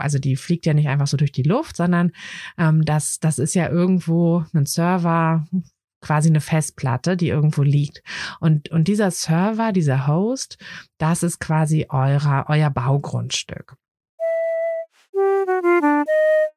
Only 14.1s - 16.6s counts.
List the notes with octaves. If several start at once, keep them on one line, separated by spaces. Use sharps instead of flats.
E5
G4
F#4
F4
D4
D#5